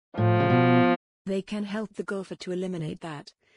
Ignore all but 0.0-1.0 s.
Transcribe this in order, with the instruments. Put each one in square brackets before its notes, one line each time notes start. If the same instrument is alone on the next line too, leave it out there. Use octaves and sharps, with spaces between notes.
[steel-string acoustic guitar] A2 [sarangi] F3
[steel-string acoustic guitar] C#3
B2